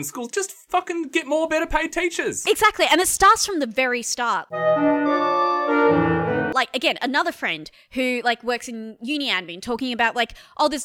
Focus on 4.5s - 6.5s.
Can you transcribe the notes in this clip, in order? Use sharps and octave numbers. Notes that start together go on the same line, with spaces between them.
B2 E3 D#5
D4
F4 C#5 D5 A5 D6
D4 A#4
F2 A2 E3
D3 A3 C4 D#4 B4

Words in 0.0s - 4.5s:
schools. Just fucking get more better paid teachers. Exactly, and it starts from the very start.